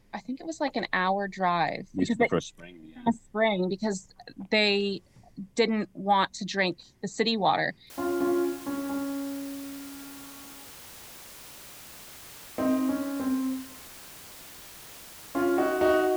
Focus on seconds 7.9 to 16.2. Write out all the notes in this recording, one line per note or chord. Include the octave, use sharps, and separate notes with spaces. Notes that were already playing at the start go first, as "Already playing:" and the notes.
C#4 F4
C#4 F4
C#4
C#4
C4 D#4
C#4
C4
C#4 F4
D#4 F#4
D#4 F#4